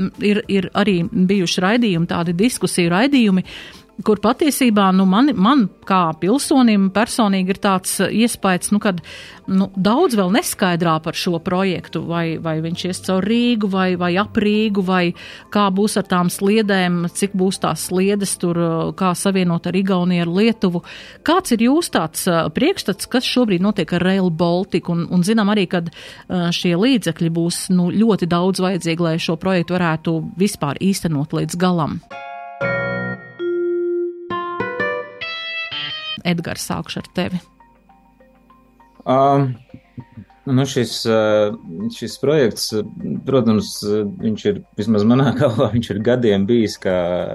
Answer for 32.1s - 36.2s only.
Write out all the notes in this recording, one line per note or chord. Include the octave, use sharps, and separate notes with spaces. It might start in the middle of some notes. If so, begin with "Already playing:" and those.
C#5 F5 G#5
B1 E3 B4 C#5 F6 A#6 C#7
F4
F4
B4
D5
E5
D3
D#5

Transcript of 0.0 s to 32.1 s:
ir, ir arī bijuši raidījumi, tādi diskusiju raidījumi, kur patiesībā nu, man, man kā pilsonim personīgi ir tāds uh, iespējas, nu, kad nu, daudz vēl neskaidrā par šo projektu, vai, vai viņš ies caur Rīgu, vai, vai ap Rīgu, vai kā būs ar tām sliedēm, cik būs tās sliedes tur, uh, kā savienot ar Igauniju, ar Lietuvu. Kāds ir jūs tāds uh, priekšstats, kas šobrīd notiek ar Rail Baltica, un, un zinām arī, kad šie līdzekļi būs nu, ļoti daudz vajadzīgi, lai šo projektu varētu vispār īstenot līdz galam.